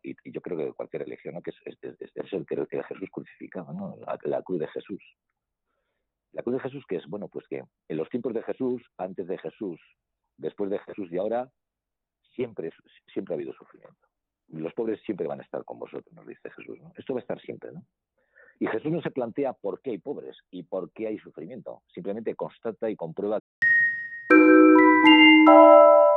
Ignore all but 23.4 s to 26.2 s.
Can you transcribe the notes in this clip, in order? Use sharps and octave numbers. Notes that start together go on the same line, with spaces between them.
A#6
D#4 F#4 B4 E6 G6 D7
B5 B6
D#4 A5 C7 F7
D5 E5 G5 B5 E6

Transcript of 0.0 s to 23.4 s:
y, yo creo que de cualquier religión, que es, el que Jesús crucificado, ¿no? la, cruz de Jesús. La cruz de Jesús que es, bueno, pues que en los tiempos de Jesús, antes de Jesús, después de Jesús y ahora, siempre, siempre ha habido sufrimiento. Los pobres siempre van a estar con vosotros, nos dice Jesús. Esto va a estar siempre, ¿no? Y Jesús no se plantea por qué hay pobres y por qué hay sufrimiento. Simplemente constata y comprueba